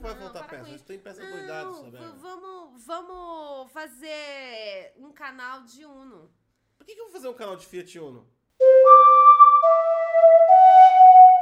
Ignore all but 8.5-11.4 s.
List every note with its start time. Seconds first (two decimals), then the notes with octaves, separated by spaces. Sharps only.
8.60 C5
8.86 D6
9.63 E5
10.48 F#5
10.98 F#5